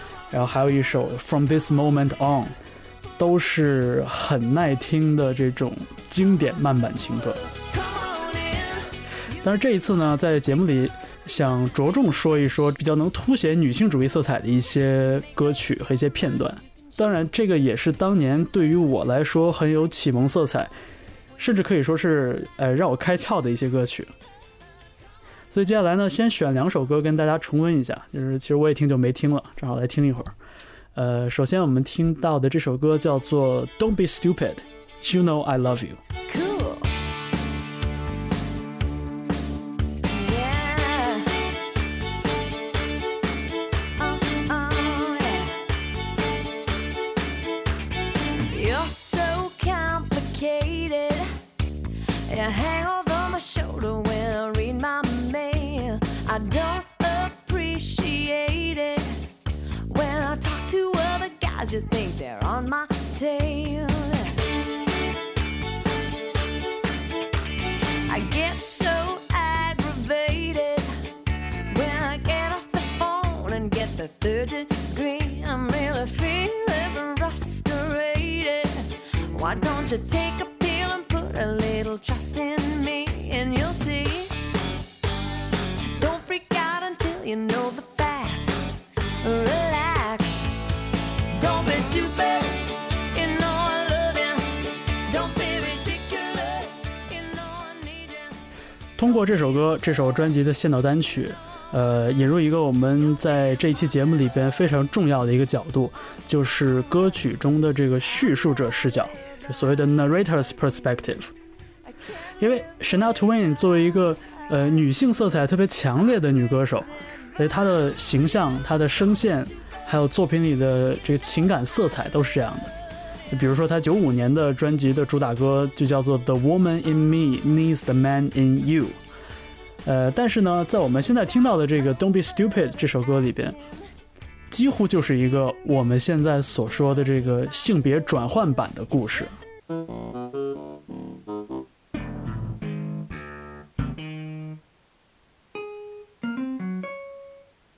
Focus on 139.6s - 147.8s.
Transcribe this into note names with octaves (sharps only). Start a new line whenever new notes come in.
E3
A#1
B2
C#3
D2
D1
G#2
C2
E1 A3 D4
E1 A2
D#3 G#3
D2
G#1 C3 A#3
D#3
G#4
A#3
C4
F#3
C#5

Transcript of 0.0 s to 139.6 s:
然后还有一首 From This Moment On，都是很耐听的这种经典慢板情歌。但是这一次呢，在节目里想着重说一说比较能凸显女性主义色彩的一些歌曲和一些片段。当然，这个也是当年对于我来说很有启蒙色彩，甚至可以说是呃让我开窍的一些歌曲。所以接下来呢，先选两首歌跟大家重温一下，就是其实我也挺久没听了，正好来听一会儿。呃，首先我们听到的这首歌叫做《Don't Be Stupid》，You Know I Love You。Third degree. I'm really feeling frustrated. Why don't you take a pill and put a little trust in me and you'll see? Don't freak out until you know the facts. Relax. Don't be stupid. You know I love you. Don't be ridiculous. You know I need you. 通过这首歌，这首专辑的先导单曲，呃，引入一个我们在这一期节目里边非常重要的一个角度，就是歌曲中的这个叙述者视角，这所谓的 narrator's perspective。因为 Shania Twain 作为一个 呃女性色彩特别强烈的女歌手，所以她的形象、她的声线，还有作品里的这个情感色彩都是这样的。比如说，她九五年的专辑的主打歌就叫做《The Woman in Me Needs the Man in You》。呃，但是呢，在我们现在听到的这个《Don't Be Stupid》这首歌里边，几乎就是一个我们现在所说的这个性别转换版的故事。